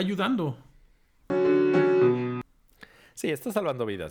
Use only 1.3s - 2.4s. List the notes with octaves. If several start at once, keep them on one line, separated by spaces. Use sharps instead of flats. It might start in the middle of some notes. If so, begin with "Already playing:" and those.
Already playing: D3 F#3 C#4 F#4
D3
F#3 C#4 F#4
B2